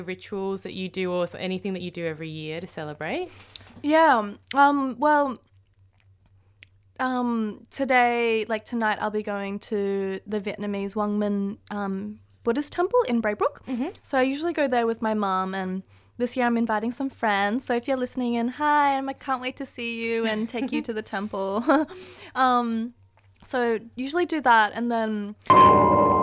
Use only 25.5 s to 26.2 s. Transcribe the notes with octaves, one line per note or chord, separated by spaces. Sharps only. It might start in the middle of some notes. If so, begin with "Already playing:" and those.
Already playing: C6